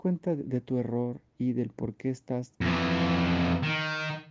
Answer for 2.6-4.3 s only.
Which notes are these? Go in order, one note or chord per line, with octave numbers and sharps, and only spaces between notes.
F2 E3
D#3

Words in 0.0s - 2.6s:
cuenta de tu error y del por qué estás